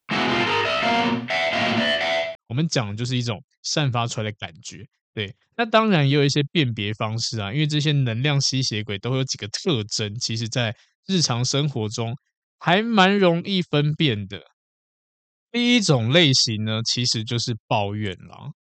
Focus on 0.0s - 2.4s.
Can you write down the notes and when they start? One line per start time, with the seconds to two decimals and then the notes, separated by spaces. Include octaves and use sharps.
0.11 B2 G#3 E4 F#4
0.29 F4 G4
0.40 A4
0.47 G#4 A#4
0.65 D5 E5
0.82 B2 F#3 A#3 F5
1.30 E5 F#5
1.53 A2 F#3 A#3 D#5 F5
1.77 D5 E5
2.01 E5 F#5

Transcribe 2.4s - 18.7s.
我们讲的就是一种散发出来的感觉。对，那当然也有一些辨别方式啊，因为这些能量吸血鬼都会有几个特征，其实在日常生活中还蛮容易分辨的。第一种类型呢，其实就是抱怨啦，